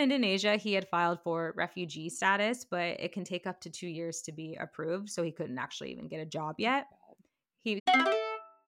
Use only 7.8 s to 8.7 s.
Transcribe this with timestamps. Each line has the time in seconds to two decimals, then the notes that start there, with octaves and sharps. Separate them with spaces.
7.87 F#4
7.93 C4
8.00 E4
8.06 G4
8.12 A4